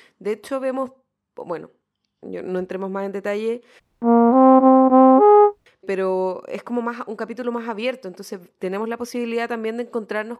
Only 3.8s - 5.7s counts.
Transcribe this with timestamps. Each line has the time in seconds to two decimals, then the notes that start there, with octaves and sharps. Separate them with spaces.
4.04 A#3
4.32 C4
4.61 C4
4.90 C4
5.19 G#4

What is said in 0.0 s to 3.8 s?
De hecho vemos, bueno, no entremos más en detalle,